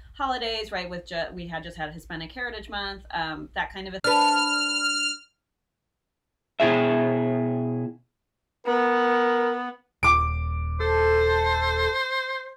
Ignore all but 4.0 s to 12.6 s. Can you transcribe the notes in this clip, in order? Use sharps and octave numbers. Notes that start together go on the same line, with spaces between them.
D4 B4 F6
B2 E4 G#4 E5
B3 A#4
D#1 D6 D7
A4 C5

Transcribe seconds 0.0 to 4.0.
holidays. Right, with ju- we had just had Hispanic Heritage Month, um, that kind of a